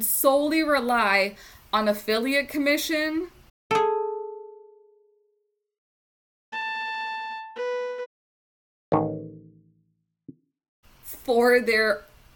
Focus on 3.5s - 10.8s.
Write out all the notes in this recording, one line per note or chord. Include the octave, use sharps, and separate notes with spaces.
G#4 A4
A5
B4
A1 D#3